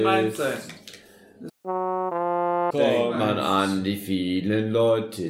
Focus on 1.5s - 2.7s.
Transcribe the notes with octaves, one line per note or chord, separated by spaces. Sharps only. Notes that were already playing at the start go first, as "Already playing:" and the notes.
F#3
F3